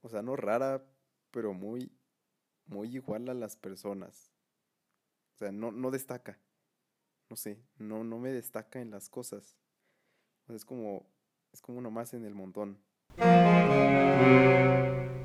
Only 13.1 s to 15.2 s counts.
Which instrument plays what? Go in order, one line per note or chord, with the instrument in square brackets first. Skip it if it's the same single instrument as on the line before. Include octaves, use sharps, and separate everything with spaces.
[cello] F3 [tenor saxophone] A#3
[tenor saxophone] G#3
[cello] C#3 [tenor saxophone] G#3
[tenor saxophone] F#3
[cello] C3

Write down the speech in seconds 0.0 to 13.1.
O sea, no rara, pero muy, muy igual a las personas. O sea, no, no destaca. No sé, no, no me destaca en las cosas. Es como, es como uno más en el montón.